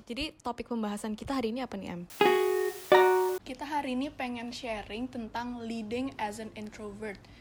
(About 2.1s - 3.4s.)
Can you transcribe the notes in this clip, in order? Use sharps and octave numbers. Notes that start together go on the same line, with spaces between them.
F#4 G#4
F#4 D5 A#5